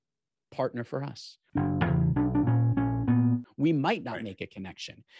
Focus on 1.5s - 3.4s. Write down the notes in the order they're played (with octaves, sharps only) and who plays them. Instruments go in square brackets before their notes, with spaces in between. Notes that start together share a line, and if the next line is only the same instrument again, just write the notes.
[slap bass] F#1 D4
E2 C#3
B1 D4
D4
A#2 C#4
A#1 C#4
A#2 B3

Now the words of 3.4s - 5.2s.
We might not Right. make a connection.